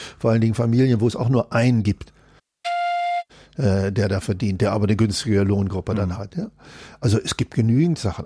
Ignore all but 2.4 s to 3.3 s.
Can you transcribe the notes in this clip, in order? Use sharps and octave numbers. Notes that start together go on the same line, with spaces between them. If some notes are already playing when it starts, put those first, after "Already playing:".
F5